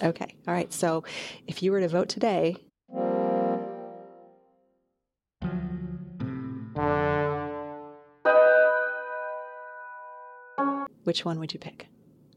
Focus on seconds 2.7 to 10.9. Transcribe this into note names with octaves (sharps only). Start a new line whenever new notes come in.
F3 G3 A#3 C4
D2 F3 F#3
A2 C3
F1 D3
B4 D#5 G5 B5
C#4